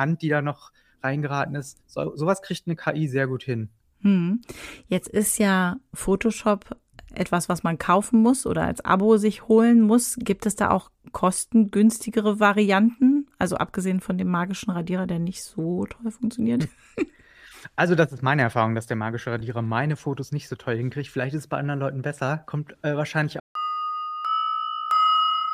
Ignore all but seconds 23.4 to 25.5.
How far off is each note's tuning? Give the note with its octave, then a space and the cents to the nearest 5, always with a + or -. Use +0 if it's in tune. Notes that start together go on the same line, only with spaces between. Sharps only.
D#6 -10
E6 -30
D#6 +30